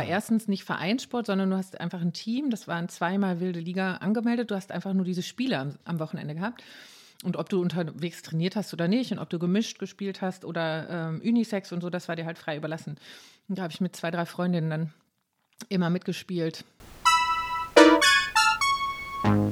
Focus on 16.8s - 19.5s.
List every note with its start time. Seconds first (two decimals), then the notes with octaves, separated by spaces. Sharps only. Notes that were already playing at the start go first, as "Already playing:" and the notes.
17.05 B5 E6
17.76 D#4 E4 A#4 B4 D5
18.01 C#6 F#6 G#6 A6 D#7
18.35 A5 E6 F6
18.61 C#6
19.24 G#1 G#2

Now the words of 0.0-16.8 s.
erstens nicht Vereinssport, sondern du hast einfach ein Team, das waren zweimal wilde Liga angemeldet, du hast einfach nur diese Spiele am, am Wochenende gehabt. Und ob du unterwegs trainiert hast oder nicht und ob du gemischt gespielt hast oder ähm, Unisex und so, das war dir halt frei überlassen. Da habe ich mit zwei, drei Freundinnen dann immer mitgespielt.